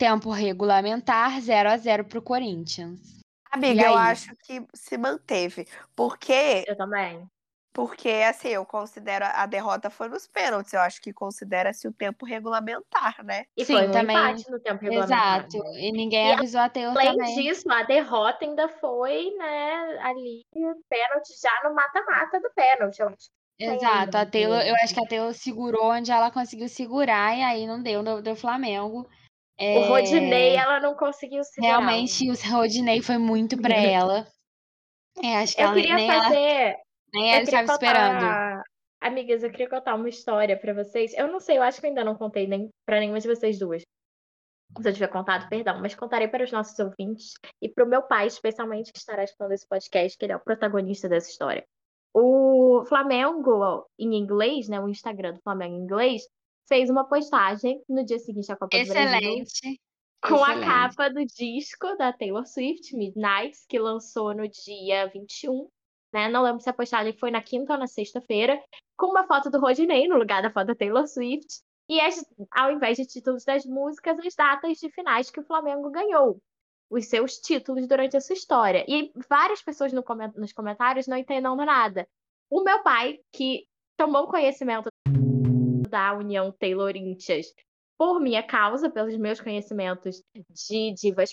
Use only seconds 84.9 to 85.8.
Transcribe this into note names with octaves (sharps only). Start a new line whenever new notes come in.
C#3
B2
B2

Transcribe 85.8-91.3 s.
da União Taylor-Íntias por minha causa, pelos meus conhecimentos de divas